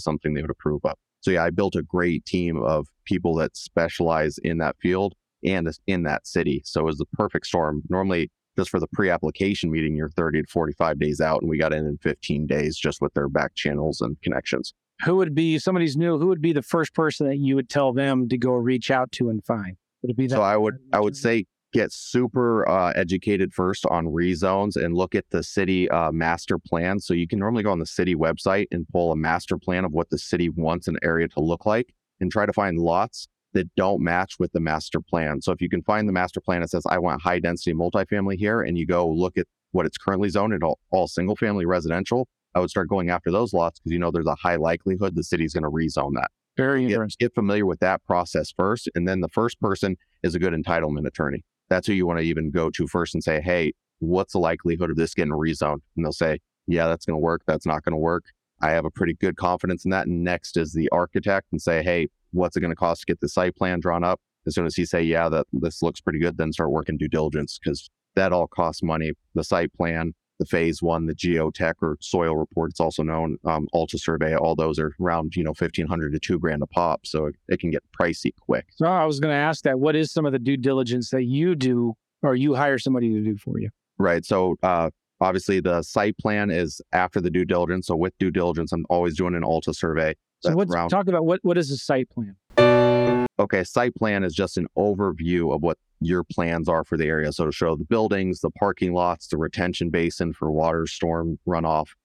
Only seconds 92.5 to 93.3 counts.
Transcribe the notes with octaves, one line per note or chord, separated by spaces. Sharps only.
B2 D5
B2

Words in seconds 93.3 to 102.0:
okay, site plan is just an overview of what your plans are for the area. So to show the buildings, the parking lots, the retention basin for water storm runoff,